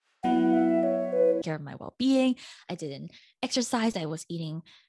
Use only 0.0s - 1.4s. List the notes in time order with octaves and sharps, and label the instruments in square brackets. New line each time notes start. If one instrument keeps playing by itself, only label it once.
[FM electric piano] F#3 B3 E4 [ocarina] F#5
[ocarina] E5
C#5
B4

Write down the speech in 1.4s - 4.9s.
care of my well being. I didn't exercise. I was eating,